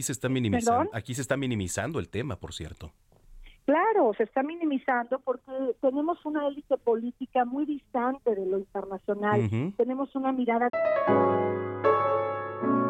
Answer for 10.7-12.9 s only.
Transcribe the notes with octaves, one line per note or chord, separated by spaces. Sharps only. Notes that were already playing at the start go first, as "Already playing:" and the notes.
E5
D#5
C#5
G#2 F#3 C#4 G#4 B4
A4 C#5
B2 A3 C#4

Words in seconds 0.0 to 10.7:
se está minimizando, aquí se está minimizando el tema, por cierto. Claro, se está minimizando porque tenemos una élite política muy distante de lo internacional, tenemos una mirada